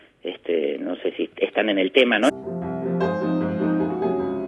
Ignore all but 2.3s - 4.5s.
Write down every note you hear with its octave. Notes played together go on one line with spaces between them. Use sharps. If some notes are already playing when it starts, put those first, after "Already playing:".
Already playing: C2
C3 F3
C2
C3 F3
G#2 G#4 C5
F3 C4 D#4
G#2
F3 C4 D#4
C#2 G#4
F#4
C3 F#3 C#4 G#4
C#2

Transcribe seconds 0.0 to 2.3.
este, no sé si están en el tema, ¿no?